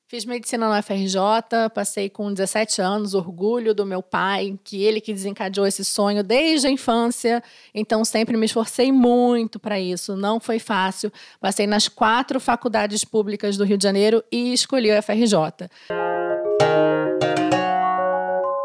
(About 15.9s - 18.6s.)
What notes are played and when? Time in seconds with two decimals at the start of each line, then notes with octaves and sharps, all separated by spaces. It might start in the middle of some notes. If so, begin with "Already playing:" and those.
Already playing: F3 G#4 C5 D#5
15.99 G#5
16.14 F4
16.30 D#5
16.45 G#4
16.60 D#3 G#5
16.75 D#4
16.91 C5
17.06 F#4
17.21 D#3 F5
17.37 F3 D#4
17.52 F#3 G#5
17.68 F5
17.82 C#6
17.98 C#5
18.13 G#5
18.28 C#5
18.44 C6